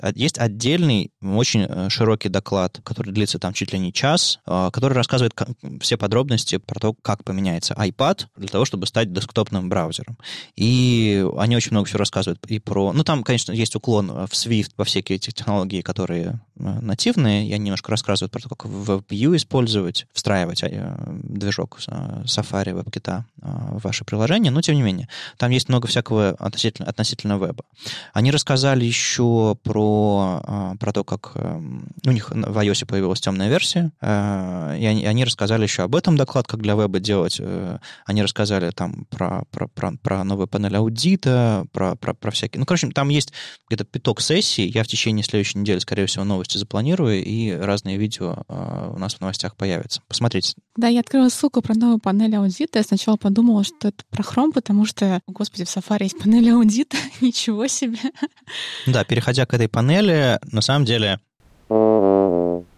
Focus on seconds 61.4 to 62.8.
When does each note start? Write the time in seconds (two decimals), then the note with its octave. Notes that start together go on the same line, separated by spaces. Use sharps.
61.71 A2
62.00 G2
62.29 F2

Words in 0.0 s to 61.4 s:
А, есть отдельный, очень э, широкий доклад, который длится там чуть ли не час, который рассказывает все подробности про то, как поменяется iPad для того, чтобы стать десктопным браузером. И они очень много всего рассказывают и про... Ну, там, конечно, есть уклон в Swift, во всякие эти технологии, которые э, нативные, и они немножко рассказывают про то, как в WebView использовать, встраивать э, движок Safari, WebKit в ваше приложение, но тем не менее, там есть много всякого относительно, относительно веба. Они рассказали еще про, а, про то, как у них в iOS появилась темная версия, э, и они рассказали еще об этом доклад, как для веба делать. Они рассказали там про, про, про, про новую панель аудита, про, про, про всякие... Ну, короче, там есть где-то пяток сессий. Я в течение следующей недели, скорее всего, новости запланирую, и разные видео э, у нас в новостях появятся. Посмотрите. Да, я открыла ссылку про новую панель аудита. Я сначала подумала, что это про Chrome, потому что, господи, в Safari есть панель аудита, ничего себе. Да, переходя к этой панели, на самом деле